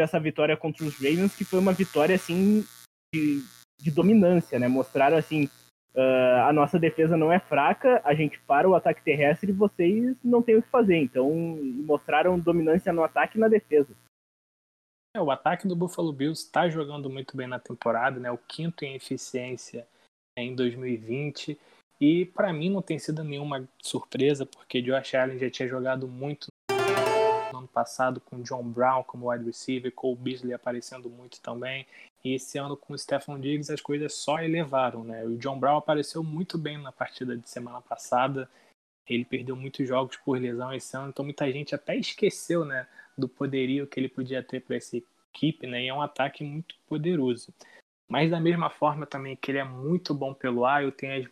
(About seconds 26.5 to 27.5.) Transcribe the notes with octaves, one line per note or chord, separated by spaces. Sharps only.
G4
F4
G3
E4
A4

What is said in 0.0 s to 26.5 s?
essa vitória contra os Ravens, que foi uma vitória assim de, de dominância, né? Mostraram assim, uh, a nossa defesa não é fraca, a gente para o ataque terrestre e vocês não têm o que fazer. Então mostraram dominância no ataque e na defesa. É, o ataque do Buffalo Bills está jogando muito bem na temporada, né? O quinto em eficiência em 2020. E para mim não tem sido nenhuma surpresa, porque Josh Allen já tinha jogado muito